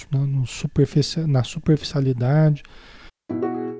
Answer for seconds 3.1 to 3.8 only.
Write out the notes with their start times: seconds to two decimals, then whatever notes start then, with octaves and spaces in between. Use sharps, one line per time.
3.29 B2 E4
3.42 F#4
3.54 G#4